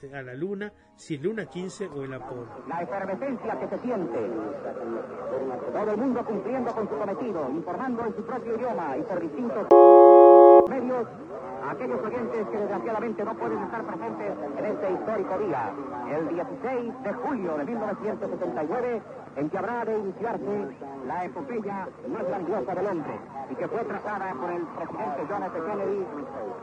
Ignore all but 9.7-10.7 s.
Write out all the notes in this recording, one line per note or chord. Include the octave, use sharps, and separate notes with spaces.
F4 G#4 C#5